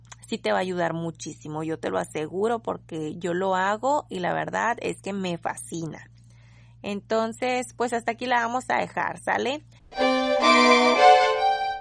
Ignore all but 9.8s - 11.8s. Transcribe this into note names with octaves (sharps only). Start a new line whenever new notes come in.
C4 D5 G5
B3 D#4 E5 C6 D6 D7
A4 C5 D5 F#5
G5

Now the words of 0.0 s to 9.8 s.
sí te va a ayudar muchísimo. Yo te lo aseguro porque yo lo hago y la verdad es que me fascina. Entonces, pues hasta aquí la vamos a dejar, ¿sale?